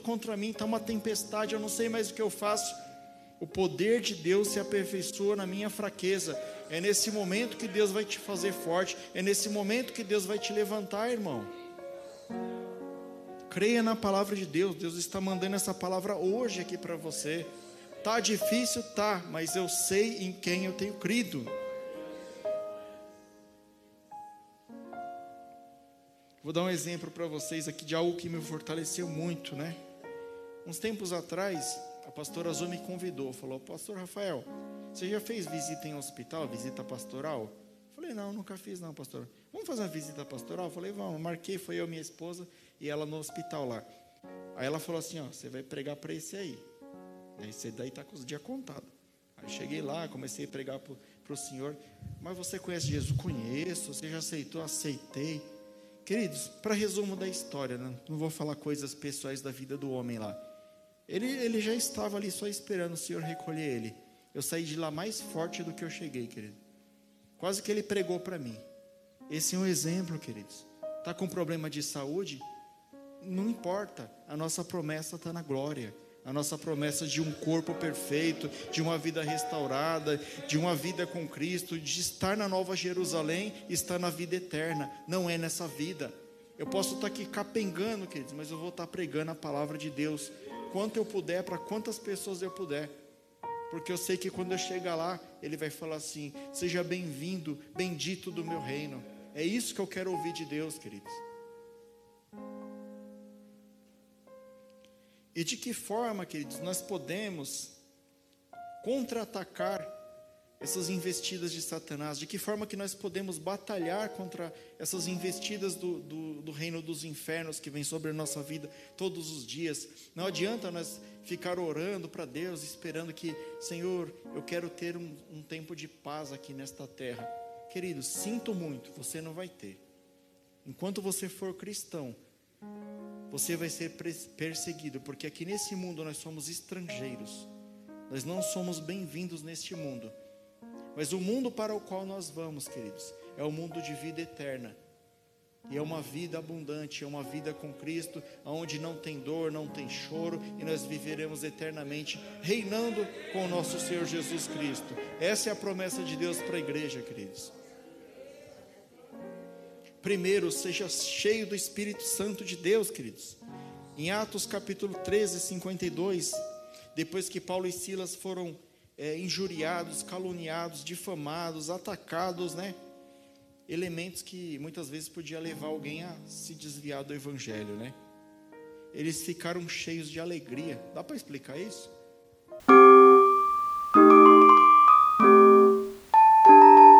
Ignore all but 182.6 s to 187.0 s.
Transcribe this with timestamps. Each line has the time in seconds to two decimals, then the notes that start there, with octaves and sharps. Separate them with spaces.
182.68 C4 G4 D6
183.94 A3 D#4 G4 D#6
184.10 D6
184.26 C6
184.42 D6
184.49 C6
184.57 D6
184.88 D#6
185.20 A3 C4 G4 D6
186.14 A5
186.45 D4 G4 A5
186.62 A#5
186.77 A5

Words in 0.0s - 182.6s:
contra mim. Tá uma tempestade, eu não sei mais o que eu faço. O poder de Deus se aperfeiçoa na minha fraqueza. É nesse momento que Deus vai te fazer forte. É nesse momento que Deus vai te levantar, irmão. Creia na palavra de Deus. Deus está mandando essa palavra hoje aqui para você. Tá difícil, tá, mas eu sei em quem eu tenho crido. Vou dar um exemplo para vocês aqui de algo que me fortaleceu muito, né? Uns tempos atrás, a pastora Azul me convidou, falou: Pastor Rafael, você já fez visita em hospital, visita pastoral? Falei: Não, nunca fiz, não, pastor. Vamos fazer uma visita pastoral? Falei: Vamos. Marquei, foi eu, minha esposa e ela no hospital lá. Aí ela falou assim: Ó, você vai pregar para esse aí. Esse daí está com os dias contados. Aí cheguei lá, comecei a pregar para o senhor. Mas você conhece Jesus? Conheço. Você já aceitou? Aceitei. Queridos, para resumo da história, né? não vou falar coisas pessoais da vida do homem lá. Ele, ele já estava ali só esperando o Senhor recolher ele. Eu saí de lá mais forte do que eu cheguei, querido. Quase que ele pregou para mim. Esse é um exemplo, queridos. Está com problema de saúde? Não importa, a nossa promessa está na glória. A nossa promessa de um corpo perfeito, de uma vida restaurada, de uma vida com Cristo, de estar na Nova Jerusalém, estar na vida eterna. Não é nessa vida. Eu posso estar aqui capengando, queridos, mas eu vou estar pregando a palavra de Deus quanto eu puder, para quantas pessoas eu puder. Porque eu sei que quando eu chegar lá, ele vai falar assim: Seja bem-vindo, bendito do meu reino. É isso que eu quero ouvir de Deus, queridos. E de que forma, queridos, nós podemos contra-atacar essas investidas de Satanás? De que forma que nós podemos batalhar contra essas investidas do, do, do, reino dos infernos que vem sobre a nossa vida todos os dias? Não adianta nós ficar orando para Deus, esperando que, Senhor, eu quero ter um, um tempo de paz aqui nesta terra. Querido, sinto muito, você não vai ter. Enquanto você for cristão, você vai ser perseguido, porque aqui nesse mundo nós somos estrangeiros. Nós não somos bem-vindos neste mundo. Mas o mundo para o qual nós vamos, queridos, é o mundo de vida eterna. E é uma vida abundante, é uma vida com Cristo, onde não tem dor, não tem choro, e nós viveremos eternamente reinando com o nosso Senhor Jesus Cristo. Essa é a promessa de Deus para a igreja, queridos. Primeiro, seja cheio do Espírito Santo de Deus, queridos. Em Atos capítulo 13, 52, depois que Paulo e Silas foram é, injuriados, caluniados, difamados, atacados, né? Elementos que muitas vezes podia levar alguém a se desviar do evangelho, né? Eles ficaram cheios de alegria. Dá para explicar isso?